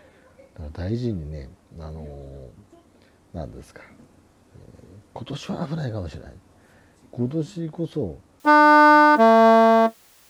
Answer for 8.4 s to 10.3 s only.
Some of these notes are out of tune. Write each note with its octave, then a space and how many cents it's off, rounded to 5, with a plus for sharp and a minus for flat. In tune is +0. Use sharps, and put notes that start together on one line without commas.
D4 +35
A3 +45